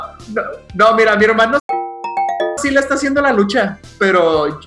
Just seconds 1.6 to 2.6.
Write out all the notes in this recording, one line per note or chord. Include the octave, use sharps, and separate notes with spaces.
F4 A#4 G5
A#5
G5
F5
F4 A4 D#5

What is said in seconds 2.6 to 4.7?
sí le está haciendo la lucha, pero